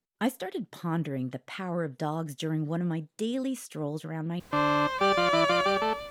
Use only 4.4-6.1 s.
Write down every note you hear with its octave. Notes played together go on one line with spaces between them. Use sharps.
D3 D4 C5
G3 G4 D5
F3 F4
E3 E4
F3 F4
G3 G4
A3 A4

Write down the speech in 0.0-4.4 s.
I started pondering the power of dogs during one of my daily strolls around my